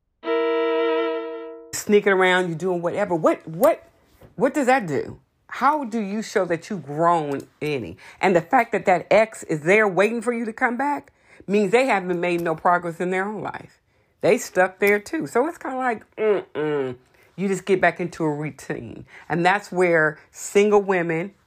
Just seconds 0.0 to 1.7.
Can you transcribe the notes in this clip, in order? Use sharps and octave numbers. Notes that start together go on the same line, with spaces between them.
E4 A#4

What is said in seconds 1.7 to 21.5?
sneaking around, you're doing whatever. What what what does that do? How do you show that you've grown any? And the fact that that ex is there waiting for you to come back means they haven't made no progress in their own life. They stuck there too. So it's kind of like, mm-mm. You just get back into a routine. And that's where single women,